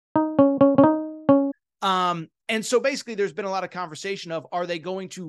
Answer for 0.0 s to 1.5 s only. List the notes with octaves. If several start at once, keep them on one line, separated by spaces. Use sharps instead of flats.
D#4
C#4
C#4
C#4
D#4
C#4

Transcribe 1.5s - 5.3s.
um, and so basically, there's been a lot of conversation of are they going to